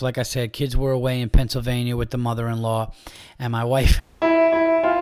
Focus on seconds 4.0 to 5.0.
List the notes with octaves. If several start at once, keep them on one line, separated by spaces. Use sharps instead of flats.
E4
E4
F4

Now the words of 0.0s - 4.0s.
Like I said, kids were away in Pennsylvania with the mother-in-law, and my wife